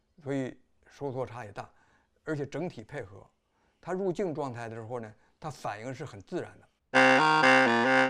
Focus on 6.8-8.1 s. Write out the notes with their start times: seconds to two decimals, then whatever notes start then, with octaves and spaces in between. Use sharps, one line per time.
6.95 C3
7.19 D#3
7.43 C3
7.67 A#2
7.85 C3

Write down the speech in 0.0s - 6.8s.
所以收缩差也大，而且整体配合，它入静状态的时候呢，它反应是很自然的。